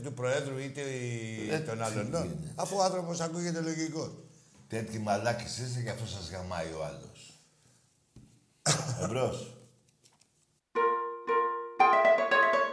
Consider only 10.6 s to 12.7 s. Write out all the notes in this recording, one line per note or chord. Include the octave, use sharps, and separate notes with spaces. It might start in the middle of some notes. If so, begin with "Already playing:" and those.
F4 A#4
F4 A#4
F4 G#4 G5
E5
E5
C#5
F4 G#4 C#5
E5
C#5